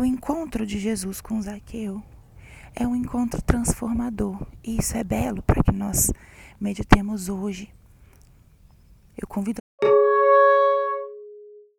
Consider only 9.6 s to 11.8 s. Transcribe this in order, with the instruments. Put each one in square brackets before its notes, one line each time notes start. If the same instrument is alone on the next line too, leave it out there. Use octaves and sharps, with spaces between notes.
[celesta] G#4 [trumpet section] C#5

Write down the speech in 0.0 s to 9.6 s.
o encontro de Jesus com Zaqueu é um encontro transformador. E isso é belo para que nós meditemos hoje. Eu convido